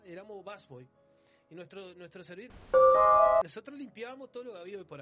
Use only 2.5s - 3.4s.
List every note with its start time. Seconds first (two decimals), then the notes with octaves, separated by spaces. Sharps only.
2.74 C5 D6
2.94 D#5 G#5 C6
3.18 E5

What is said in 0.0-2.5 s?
éramos busboy. Y nuestro, nuestro servicio,